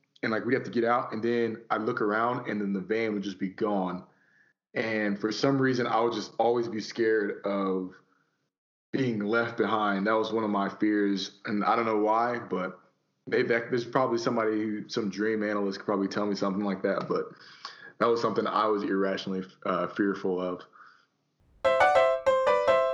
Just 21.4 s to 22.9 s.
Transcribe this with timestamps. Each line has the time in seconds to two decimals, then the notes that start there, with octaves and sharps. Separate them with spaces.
21.65 C5 E5
21.80 D5 F#5
21.95 C5 E5
22.26 C5
22.47 B4 D5
22.67 C5 E5